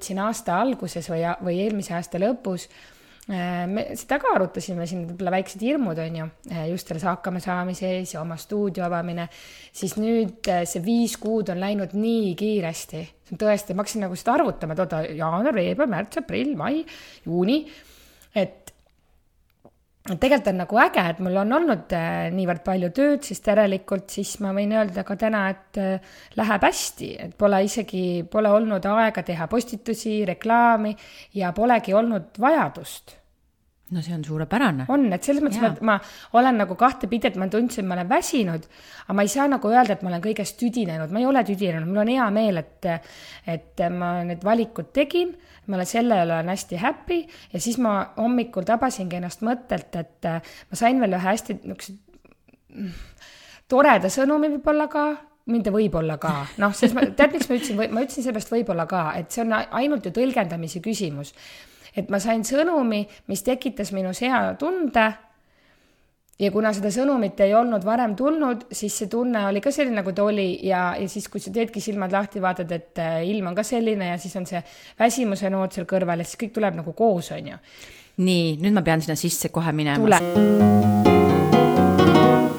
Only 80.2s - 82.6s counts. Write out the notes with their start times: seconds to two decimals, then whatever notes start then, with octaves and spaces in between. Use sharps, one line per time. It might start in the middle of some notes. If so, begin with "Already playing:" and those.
Already playing: F3
80.35 G#3
80.60 G#2
80.82 G#2
81.05 F#2 F4 G#4
81.29 D#3
81.52 B3 F4 G#4
81.76 F#2
81.98 D#3 F#4
82.07 F4
82.14 D#4 F#4
82.23 B3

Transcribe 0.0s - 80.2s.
siin aasta alguses või, või eelmise aasta lõpus Äh, me seda ka arutasime siin, võib-olla väiksed hirmud on ju, äh, just selles hakkamasaamise ees ja oma stuudio avamine, siis nüüd äh, see viis kuud on läinud nii kiiresti, see on tõesti, ma hakkasin nagu seda arvutama, et oota, jaanuar, veebruar, märts, aprill, mai, juuni, et tegelikult on nagu äge, et mul on olnud niivõrd palju tööd, siis järelikult siis ma võin öelda ka täna, et läheb hästi, et pole isegi, pole olnud aega teha postitusi, reklaami ja polegi olnud vajadust no see on suurepärane. on, et selles mõttes ma, ma olen nagu kahtepidi, et ma tundsin, et ma olen väsinud, aga ma ei saa nagu öelda, et ma olen kõigest tüdinenud, ma ei ole tüdinenud, mul on hea meel, et, et ma need valikud tegin, ma olen selle üle olen hästi happy. Ja siis ma hommikul tabasingi ennast mõttelt, et ma sain veel ühe hästi niisuguse toreda sõnumi võib-olla ka, mitte võib-olla ka, noh, sest ma, tead, miks ma ütlesin, ma ütlesin seepärast võib-olla ka, et see on ainult ju tõlgendamise küsimus et ma sain sõnumi, mis tekitas minus hea tunde. ja kuna seda sõnumit ei olnud varem tulnud, siis see tunne oli ka selline, nagu ta oli. Ja, ja siis, kui sa teedki silmad lahti, vaatad, et äh, ilm on ka selline ja siis on see väsimuse noot seal kõrval ja siis kõik tuleb nagu koos, on ju nii, nüüd ma pean sinna sisse kohe minema,